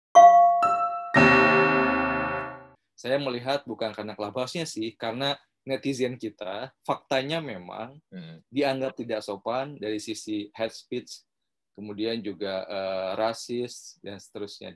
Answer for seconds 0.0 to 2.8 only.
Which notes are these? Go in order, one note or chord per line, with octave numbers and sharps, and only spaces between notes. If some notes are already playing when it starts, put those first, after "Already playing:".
F5 C#6
E6
D#2 C3 A#6